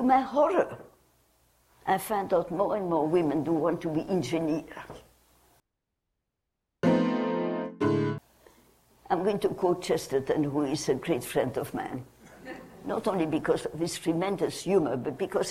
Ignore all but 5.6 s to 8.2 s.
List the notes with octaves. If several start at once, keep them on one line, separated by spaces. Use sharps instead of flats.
F3 A3 B3 C4 D#4
A2 D3 G#3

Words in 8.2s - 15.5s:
I'm going to quote Chesterton, who is a great friend of mine. Not only because of his tremendous humor, but because